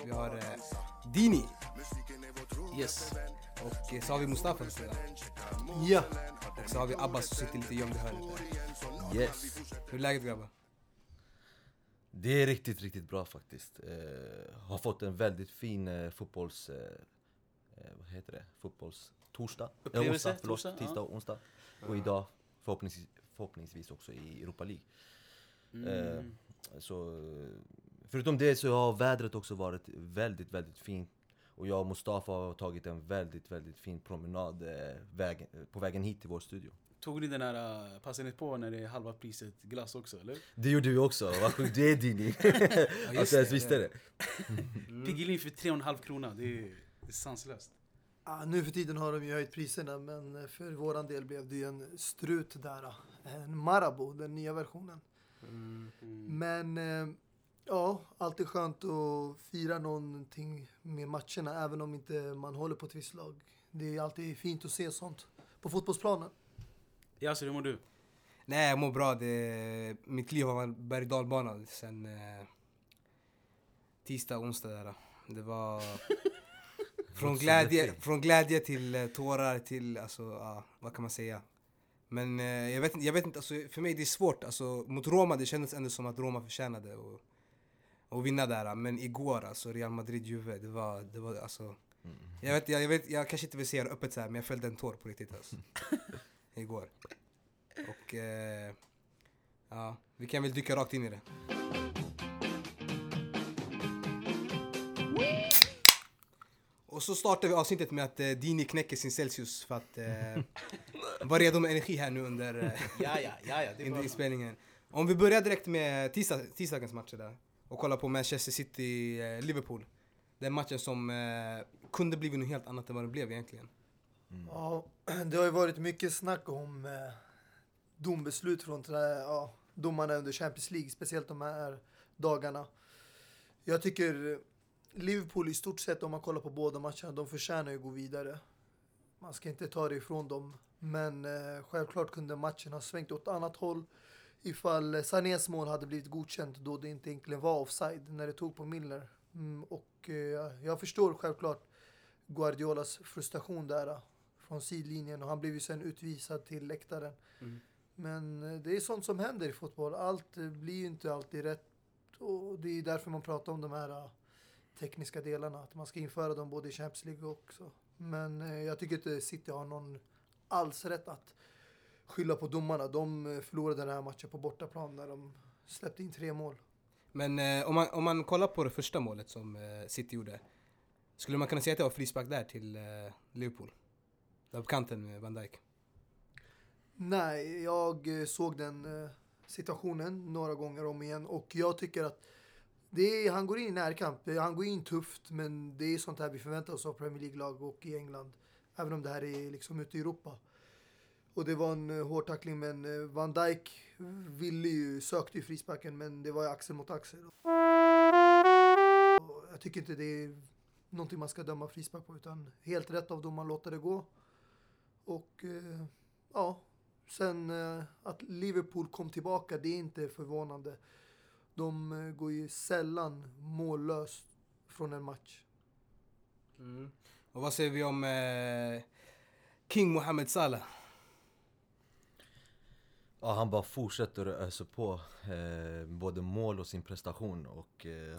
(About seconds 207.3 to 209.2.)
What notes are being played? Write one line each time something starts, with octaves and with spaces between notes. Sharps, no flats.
E4
F4
F#4
G4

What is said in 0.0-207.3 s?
Vi har Dini Yes. och så har vi Mustafa på sidan. Ja, Och så har vi Abbas som sitter lite gömd i hörnet. där. Yes. Hur är läget grabbar? Det är riktigt, riktigt bra faktiskt. Eh, har fått en väldigt fin eh, fotbolls... Eh, eh, vad heter det? Fotbolls... Torsdag? Upplevelse, onsdag, förlåt. torsdag, tisdag ja. och onsdag. Och idag förhoppningsvis, förhoppningsvis också i Europa League. Eh, så, eh, förutom det så har vädret också varit väldigt, väldigt fint. Och jag och Mustafa har tagit en väldigt, väldigt fin promenad eh, väg, på vägen hit till vår studio. Tog ni den här, uh, passade ni på när det är halva priset glass också eller? Det gjorde vi också, vad sjukt du är Dini! just att du ens det, visste det. det. Piggelin för 3,5 krona, det är, det är sanslöst. ah, nu för tiden har de ju höjt priserna men för våran del blev det ju en strut där. En Marabou, den nya versionen. Men eh, ja, alltid skönt att fira någonting med matcherna även om inte man håller på ett visst lag. Det är alltid fint att se sånt på fotbollsplanen. Yasser, hur mår du? Nej, jag mår bra. Det, mitt liv har varit berg dalbana sen eh, tisdag, onsdag där. Det var från glädje, från glädje till eh, tårar till, alltså, ja, vad kan man säga? Men eh, jag vet, jag vet inte, alltså, för mig det är svårt. Alltså, mot Roma, det kändes ändå som att Roma förtjänade att och vinna där. Men igår, alltså Real Madrid-Juve, det var, det var alltså... Jag, vet, jag, jag, vet, jag kanske inte vill säga det öppet så här, men jag fällde en tår på riktigt alltså. igår. Och eh, ja, vi kan väl dyka rakt in i det. Och så startar vi avsnittet med att eh, Dini knäcker sin Celsius för att eh, vara redo med energi här nu under, eh, Ja, ja, ja, ja det är under bra. inspelningen. Om vi börjar direkt med tisdag, tisdagens matcher där och kollar på Manchester City-Liverpool. Den matchen som eh, kunde blivit något helt annat än vad det blev egentligen. Mm. Ja, det har ju varit mycket snack om eh, dombeslut från ja, domarna under Champions League, speciellt de här dagarna. Jag tycker Liverpool i stort sett, om man kollar på båda matcherna, de förtjänar ju att gå vidare. Man ska inte ta det ifrån dem. Men eh, självklart kunde matchen ha svängt åt annat håll ifall Sanés mål hade blivit godkänt då det inte egentligen var offside när det tog på Milner. Mm, och eh, jag förstår självklart Guardiolas frustration där från sidlinjen och han blev ju sen utvisad till läktaren. Mm. Men eh, det är sånt som händer i fotboll. Allt eh, blir ju inte alltid rätt och det är därför man pratar om de här eh, tekniska delarna. Att man ska införa dem både i Champions League också. Men jag tycker inte City har någon alls rätt att skylla på domarna. De förlorade den här matchen på bortaplan när de släppte in tre mål. Men eh, om, man, om man kollar på det första målet som eh, City gjorde. Skulle man kunna säga att det var frispark där till eh, Liverpool? Där på kanten med Van Dijk. Nej, jag eh, såg den eh, situationen några gånger om igen och jag tycker att det är, han går in i närkamp. Eh, han går in tufft, men det är sånt här vi förväntar oss av Premier League-lag och i England. Även om det här är liksom ute i Europa. Och det var en hård tackling, men Van Dijk ville ju, sökte ju frisparken, men det var axel mot axel.